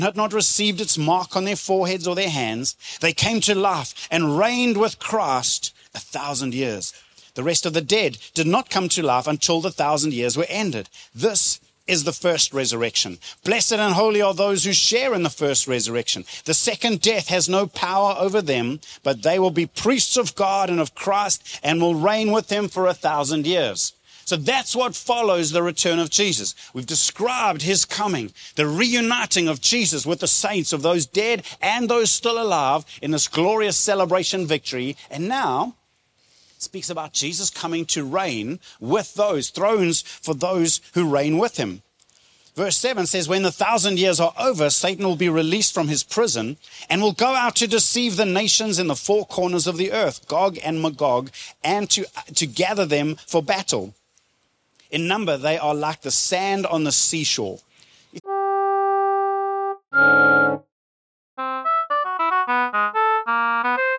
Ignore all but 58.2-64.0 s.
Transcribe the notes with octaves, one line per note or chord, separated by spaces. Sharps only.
G4
G#2 D3 C#4 F6
C4
E5
D5
F#4
E4
F#4
B3
G#3
A4
A#3
B3
C5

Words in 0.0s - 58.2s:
had not received its mark on their foreheads or their hands. They came to life and reigned with Christ a thousand years. The rest of the dead did not come to life until the thousand years were ended. This is the first resurrection. Blessed and holy are those who share in the first resurrection. The second death has no power over them, but they will be priests of God and of Christ and will reign with him for a thousand years. So that's what follows the return of Jesus. We've described his coming, the reuniting of Jesus with the saints of those dead and those still alive in this glorious celebration victory. And now speaks about Jesus coming to reign with those thrones for those who reign with him. Verse 7 says, When the thousand years are over, Satan will be released from his prison and will go out to deceive the nations in the four corners of the earth, Gog and Magog, and to, to gather them for battle. In number, they are like the sand on the seashore. You